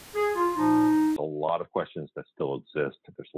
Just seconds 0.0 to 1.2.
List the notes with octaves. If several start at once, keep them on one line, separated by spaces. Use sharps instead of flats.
G#4
F4
A#2 F3 D#4